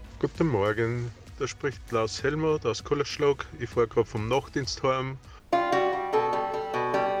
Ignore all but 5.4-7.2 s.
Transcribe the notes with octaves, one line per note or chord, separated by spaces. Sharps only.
G3 F4
G3 F#4
G3
B2 A4
G3
G3
B2
G3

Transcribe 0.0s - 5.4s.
Guten Morgen, da spricht Klaus Helmut aus Kullerschlag. Ich fahre gerade vom Nachtdienst heim,